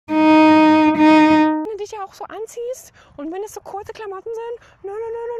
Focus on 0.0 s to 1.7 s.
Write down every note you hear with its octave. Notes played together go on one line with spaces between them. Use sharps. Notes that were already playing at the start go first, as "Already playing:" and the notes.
D#4
D#4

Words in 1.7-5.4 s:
du dich ja auch so anziehst und wenn es so kurze Klamotten sind, nö, nö, nö, nö,